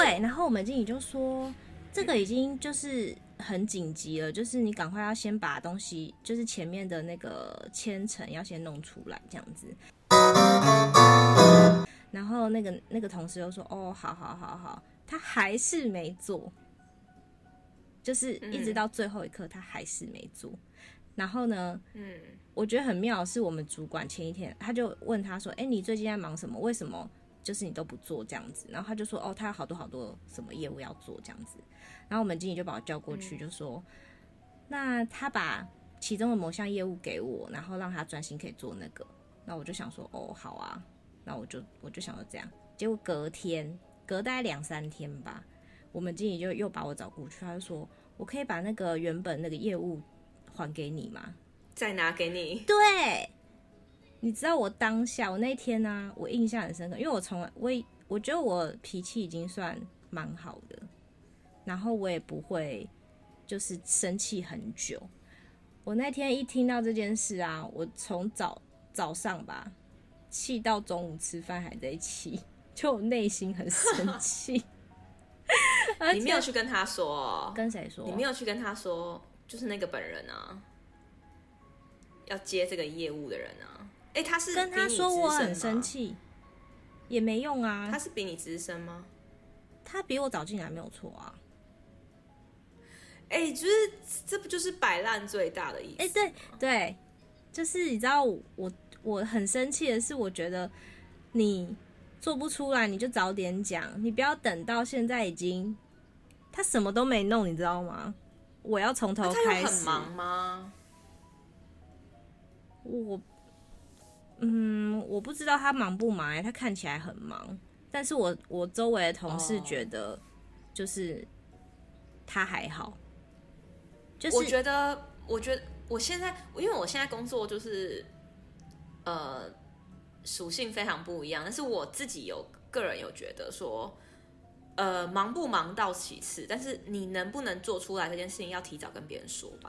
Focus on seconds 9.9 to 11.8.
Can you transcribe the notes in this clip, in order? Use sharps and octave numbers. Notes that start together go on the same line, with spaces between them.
F#3 D#4 B4 D#5
G3 A#3 C4
C#3 A3
A#2 B3 A4 C#5 D6
C2 G#2 F3 B4 G#5 D#6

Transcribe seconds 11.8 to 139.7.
然后那个那个同事又说，哦，好好好好，他还是没做，就是一直到最后一刻他还是没做。嗯、然后呢，嗯，我觉得很妙是，我们主管前一天他就问他说，哎，你最近在忙什么？为什么？就是你都不做这样子，然后他就说哦，他有好多好多什么业务要做这样子，然后我们经理就把我叫过去，就说，嗯、那他把其中的某项业务给我，然后让他专心可以做那个，那我就想说哦，好啊，那我就我就想说这样，结果隔天隔大概两三天吧，我们经理就又把我找过去，他就说我可以把那个原本那个业务还给你吗？再拿给你？对。你知道我当下我那天呢、啊，我印象很深刻，因为我从来我我觉得我脾气已经算蛮好的，然后我也不会就是生气很久。我那天一听到这件事啊，我从早早上吧气到中午吃饭还在气，就我内心很生气。你没有去跟他说？跟谁说？你没有去跟他说，就是那个本人啊，要接这个业务的人啊。哎，他是跟他说我很生气，也没用啊。他是比你资深吗？他比我早进来没有错啊。哎，就是这不就是摆烂最大的意思？哎，对对，就是你知道我我，我很生气的是，我觉得你做不出来，你就早点讲，你不要等到现在已经他什么都没弄，你知道吗？我要从头开始。他很忙吗？我。嗯，我不知道他忙不忙，他看起来很忙，但是我我周围的同事觉得，就是他还好。就是我觉得，我觉得我现在，因为我现在工作就是，呃，属性非常不一样，但是我自己有个人有觉得说，呃，忙不忙到其次，但是你能不能做出来这件事情，要提早跟别人说吧。